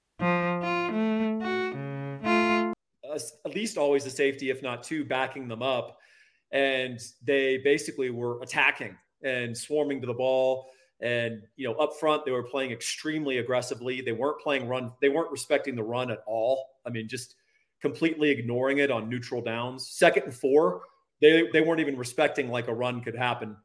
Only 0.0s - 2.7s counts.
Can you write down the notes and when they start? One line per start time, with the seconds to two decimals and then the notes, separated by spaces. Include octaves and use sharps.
0.20 F3
0.63 F4
0.92 A3
1.42 F#4
1.75 C#3
2.23 A3 F4